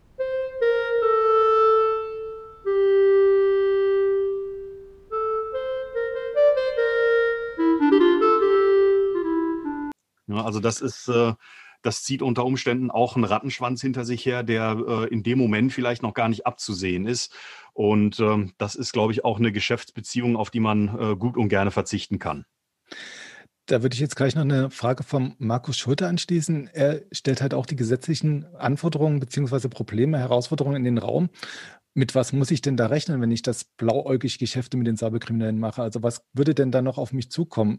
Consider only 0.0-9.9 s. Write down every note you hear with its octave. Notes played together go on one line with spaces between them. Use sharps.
C5
A#4
A4
G4
A4
C5
A#4
C5
D5
C5
A#4
E4
D4
G4
F4
A4
G4
F4
E4
D4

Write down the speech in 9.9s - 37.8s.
Also das ist, äh, das zieht unter Umständen auch einen Rattenschwanz hinter sich her, der äh, in dem Moment vielleicht noch gar nicht abzusehen ist. Und ähm, das ist, glaube ich, auch eine Geschäftsbeziehung, auf die man äh, gut und gerne verzichten kann. Da würde ich jetzt gleich noch eine Frage von Markus Schulte anschließen. Er stellt halt auch die gesetzlichen Anforderungen beziehungsweise Probleme, Herausforderungen in den Raum. Mit was muss ich denn da rechnen, wenn ich das blauäugig Geschäfte mit den Cyberkriminellen mache? Also was würde denn da noch auf mich zukommen?